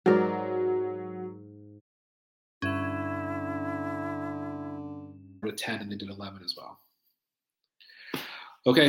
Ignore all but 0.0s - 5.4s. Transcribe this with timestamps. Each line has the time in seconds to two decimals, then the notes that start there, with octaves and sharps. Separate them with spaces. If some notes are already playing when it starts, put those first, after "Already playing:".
0.06 G#2 F#3 A#4 D5
2.62 G2 D3 C#4 E4 E7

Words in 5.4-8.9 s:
with 10, and they did 11 as well. Okay,